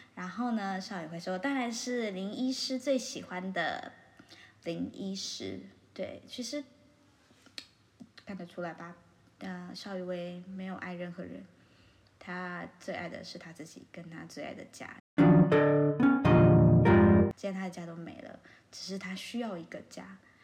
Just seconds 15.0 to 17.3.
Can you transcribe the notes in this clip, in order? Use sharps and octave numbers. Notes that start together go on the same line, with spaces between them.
D#3 F3 F#3 C#4 D4
D3 A4 D5 D#5
B3 C#4
E2 A#2 D3 F3 G3 D#5
F2 G#2 G3 G#3 F4 A#4